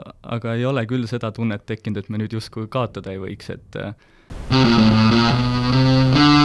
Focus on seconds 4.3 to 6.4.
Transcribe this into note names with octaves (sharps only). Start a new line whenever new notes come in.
C3
A#2
A2
A2
A#2
B2
C3
D3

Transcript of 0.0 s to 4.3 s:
aga ei ole küll seda tunnet tekkinud, et me nüüd justkui kaotada ei võiks, et